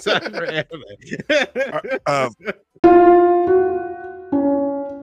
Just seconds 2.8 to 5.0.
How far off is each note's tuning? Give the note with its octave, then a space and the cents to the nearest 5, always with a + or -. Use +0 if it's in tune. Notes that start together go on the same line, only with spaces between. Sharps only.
F4 +10
F#4 +10
C#4 +20